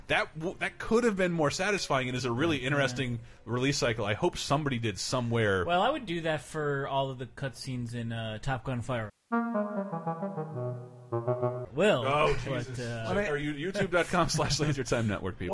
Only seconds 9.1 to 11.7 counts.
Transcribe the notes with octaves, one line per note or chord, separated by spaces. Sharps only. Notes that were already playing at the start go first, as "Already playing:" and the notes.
A#3
G#3
G3
E3
E3
G3
D#3
B2
A#2
B2
B2